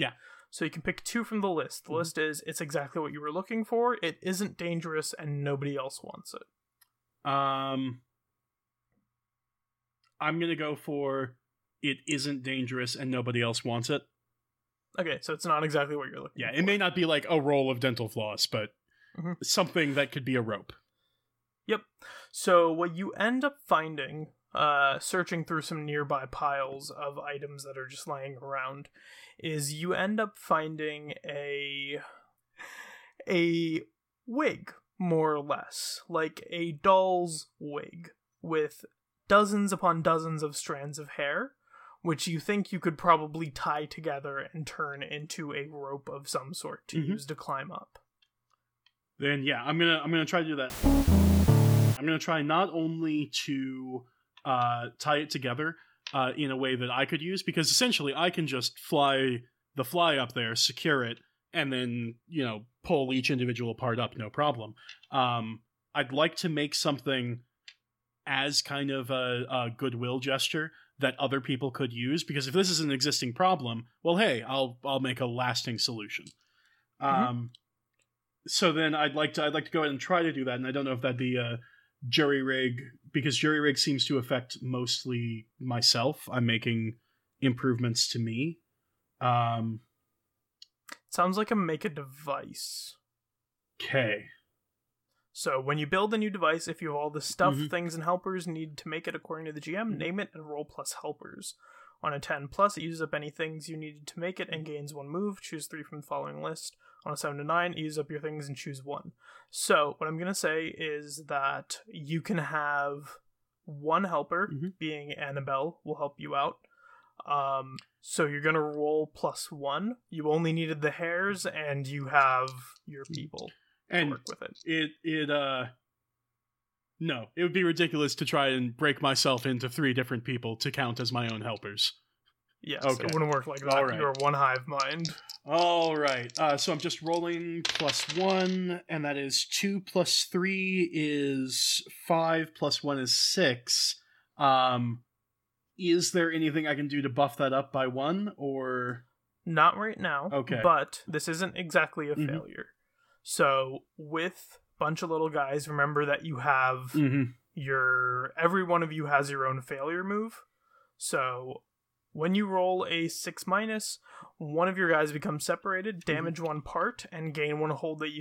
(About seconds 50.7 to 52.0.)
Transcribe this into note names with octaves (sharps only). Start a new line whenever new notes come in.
D1 C#4
E2 G3
A2 D3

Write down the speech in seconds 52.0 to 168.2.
I'm gonna try not only to uh, tie it together uh, in a way that I could use, because essentially I can just fly the fly up there, secure it, and then you know pull each individual part up, no problem. Um, I'd like to make something as kind of a, a goodwill gesture that other people could use, because if this is an existing problem, well, hey, I'll I'll make a lasting solution. Um, so then I'd like to I'd like to go ahead and try to do that, and I don't know if that'd be a jury rig because jury rig seems to affect mostly myself. I'm making improvements to me. Um, Sounds like a make a device. okay. So when you build a new device, if you have all the stuff, Mhm. things, and helpers need to make it according to the GM, Mhm. name it and roll plus helpers. On a 10 plus, it uses up any things you needed to make it and gains one move. Choose three from the following list. On a 7 to 9, use up your things and choose one. So what I'm going to say is that you can have one helper, Mhm. being Annabelle, will help you out. Um, so you're going to roll plus one. You only needed the hairs, and you have your people to And work with it. it it uh no, it would be ridiculous to try and break myself into three different people to count as my own helpers. Yes, Okay. it wouldn't work like that. Right. You're one hive mind. All right. Uh, so I'm just rolling plus one, and that is two plus three is five, plus one is six. Um, is there anything I can do to buff that up by one, or Not right now. Okay. But this isn't exactly a Mhm. failure. So with bunch of little guys, remember that you have Mhm. your every one of you has your own failure move. So when you roll a six minus, one of your guys becomes separated, damage one part, and gain one hold that you